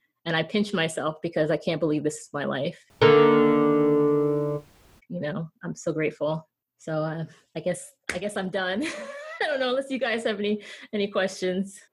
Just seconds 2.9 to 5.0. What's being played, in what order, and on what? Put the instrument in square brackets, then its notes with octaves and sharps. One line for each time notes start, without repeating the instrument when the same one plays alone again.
[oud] D3 D#3 A#3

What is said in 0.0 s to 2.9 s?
And I pinch myself because I can't believe this is my life.